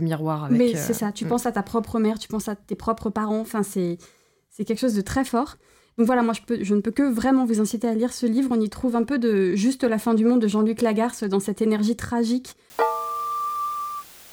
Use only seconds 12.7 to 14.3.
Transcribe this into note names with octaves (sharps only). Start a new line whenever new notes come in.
A#4 E5 A5 D6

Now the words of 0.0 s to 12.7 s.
miroir avec... Mais c'est ça, tu mm. penses à ta propre mère, tu penses à tes propres parents, enfin c'est quelque chose de très fort. Donc voilà, moi je, ne peux que vraiment vous inciter à lire ce livre. On y trouve un peu de Juste la fin du monde de Jean-Luc Lagarce dans cette énergie tragique